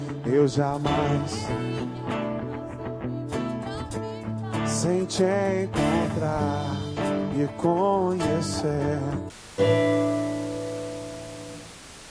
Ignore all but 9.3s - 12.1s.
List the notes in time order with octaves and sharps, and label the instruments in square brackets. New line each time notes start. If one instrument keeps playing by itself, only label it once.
[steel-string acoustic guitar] A2 E3 D4 B4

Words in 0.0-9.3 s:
Eu jamais sem te encontrar e conhecer